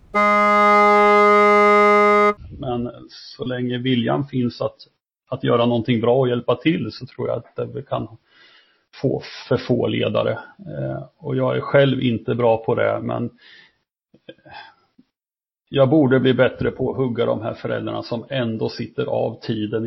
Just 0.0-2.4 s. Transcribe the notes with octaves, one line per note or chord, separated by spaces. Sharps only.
G#3 G#4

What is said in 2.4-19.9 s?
Men så länge viljan finns att, att göra någonting bra och hjälpa till så tror jag att vi kan få för få ledare. Eh, och jag är själv inte bra på det, men eh, jag borde bli bättre på att hugga de här föräldrarna som ändå sitter av tiden